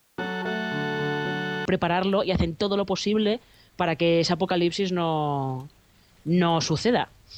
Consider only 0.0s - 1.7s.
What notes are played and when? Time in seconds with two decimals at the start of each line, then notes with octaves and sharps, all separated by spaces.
0.18 F#3 F#4 A4
0.45 A3 F#4 A4
0.71 D3
0.99 D3
1.25 F#3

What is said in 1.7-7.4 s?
prepararlo y hacen todo lo posible para que ese apocalipsis no, no suceda.